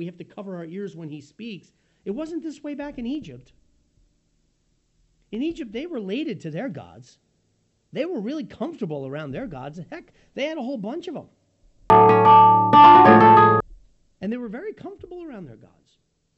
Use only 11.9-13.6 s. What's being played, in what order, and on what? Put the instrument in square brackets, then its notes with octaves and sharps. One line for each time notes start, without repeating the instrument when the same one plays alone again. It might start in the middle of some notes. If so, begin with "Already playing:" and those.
Already playing: [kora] A2 F#3 A3 D4
C#4
D4
D4
F4
F#4
A2 F3 G#3 C#5
A4
G#4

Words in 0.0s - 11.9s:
We have to cover our ears when he speaks. It wasn't this way back in Egypt. In Egypt, they related to their gods. They were really comfortable around their gods. Heck, they had a whole bunch of them.